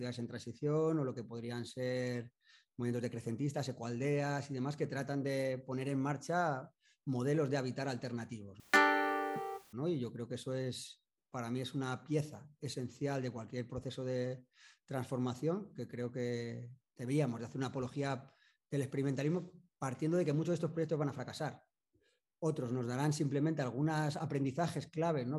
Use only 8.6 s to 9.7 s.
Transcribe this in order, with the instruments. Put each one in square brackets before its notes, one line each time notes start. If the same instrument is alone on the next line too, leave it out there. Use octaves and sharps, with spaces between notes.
[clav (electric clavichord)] D4 [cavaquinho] G4 A4 A#4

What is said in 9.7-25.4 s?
¿no? Y yo creo que eso es, para mí, es una pieza esencial de cualquier proceso de transformación, que creo que debíamos de hacer una apología del experimentalismo partiendo de que muchos de estos proyectos van a fracasar. Otros nos darán simplemente algunos aprendizajes claves ¿no?